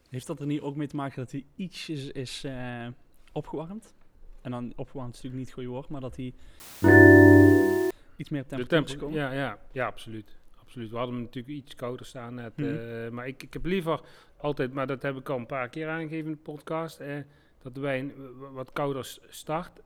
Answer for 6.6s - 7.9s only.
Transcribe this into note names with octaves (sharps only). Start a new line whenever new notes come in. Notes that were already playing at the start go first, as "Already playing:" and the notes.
G2 E4 F#4 A6